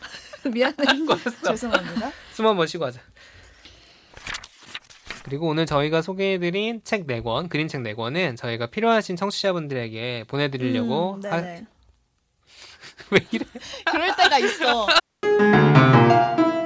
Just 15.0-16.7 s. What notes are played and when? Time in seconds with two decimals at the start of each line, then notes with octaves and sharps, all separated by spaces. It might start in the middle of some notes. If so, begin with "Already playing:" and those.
15.23 G#4
15.39 G#3
15.53 D2
15.75 C3
15.93 A#2
16.10 F5
16.38 E4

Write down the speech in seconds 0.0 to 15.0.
미안해. 죄송합니다. 숨한번 쉬고 하자. 그리고 오늘 저희가 소개해드린 책 4권, 그림책 4권은 저희가 필요하신 청취자분들에게 보내드리려고 음, 하-. 왜 이래? 그럴 때가 있어.